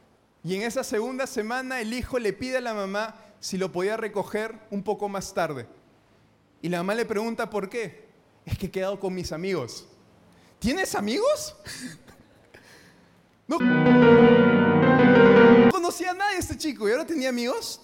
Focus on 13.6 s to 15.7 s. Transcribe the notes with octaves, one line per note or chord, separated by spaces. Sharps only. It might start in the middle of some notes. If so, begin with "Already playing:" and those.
Already playing: F#3 B3 B4
D#3
D#3 B3 B4
G2 A#3 A#4
G2 B3 B4
F#3
G2
D#3
B2 C4 C5
G3 B3 B4
G3 A#4
B4
B2 A#3 A#4
B2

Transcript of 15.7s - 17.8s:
conocía a nadie este chico y ahora tenía amigos.